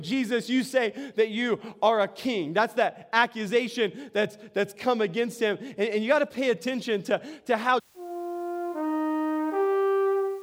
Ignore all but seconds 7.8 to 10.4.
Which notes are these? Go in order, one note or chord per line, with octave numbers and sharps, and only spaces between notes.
F4
D#4
G4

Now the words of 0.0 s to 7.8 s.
Jesus, you say that you are a king. That's that accusation that's, that's come against him. And, and you got to pay attention to, to how